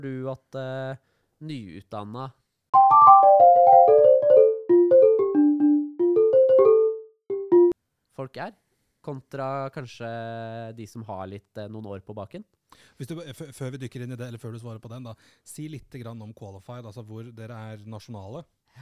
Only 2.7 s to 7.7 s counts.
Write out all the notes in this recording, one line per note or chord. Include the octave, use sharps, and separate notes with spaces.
G5 C6
A5 D6
D6
G5 C6
D5 G5
C5 F5
C5 F5
G5
C5 F5
A4 D5
D5
C5
D5
C5
A4
F4
C5
A4
G4
D4
D4
F4
A4
C5
C5
G4
A4
G4
F4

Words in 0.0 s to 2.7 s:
du at eh, nyutdanna